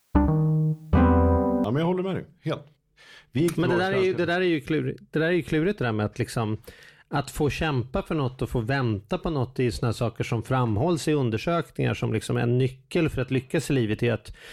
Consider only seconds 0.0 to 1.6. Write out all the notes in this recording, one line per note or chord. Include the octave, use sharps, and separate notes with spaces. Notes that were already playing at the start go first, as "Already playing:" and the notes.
C#2 G3 D4
D#3
E2 G3 B3 C4